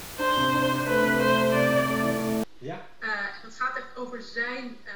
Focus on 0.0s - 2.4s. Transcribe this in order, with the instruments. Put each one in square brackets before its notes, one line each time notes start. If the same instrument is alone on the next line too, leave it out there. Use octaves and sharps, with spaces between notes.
[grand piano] D4 [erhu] C5
[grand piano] C3
D4
D4
[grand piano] A3 [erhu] B4
[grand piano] C3
[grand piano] A3 [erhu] C5
[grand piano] C3
[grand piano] C3 [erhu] D5
[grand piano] C3
A3
E3
A3